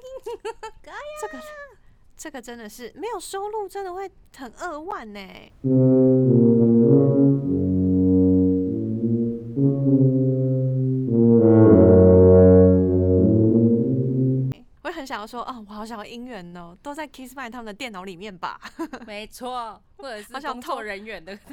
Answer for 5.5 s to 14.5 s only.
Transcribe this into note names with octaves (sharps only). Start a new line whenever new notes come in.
C3
A#2
A#2
C#3
F#2
A2
A#2
C#3
C3
A#2
A2
F#2
F#2
A2
A#2
C3
C3